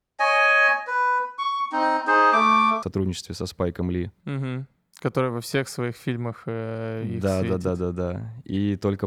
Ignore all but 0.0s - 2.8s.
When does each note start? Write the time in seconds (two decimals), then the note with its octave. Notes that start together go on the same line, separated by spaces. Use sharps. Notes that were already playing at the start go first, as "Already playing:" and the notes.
0.20 C#5 D#5 G#5
0.87 B4
1.38 C#6
1.72 C4 D#4
2.07 D#4 G#4 C5
2.33 A3 D6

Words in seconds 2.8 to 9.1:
сотрудничестве со Спайком Ли. Угу. Который во всех своих фильмах э, их да, светит. да, да, да, да. И только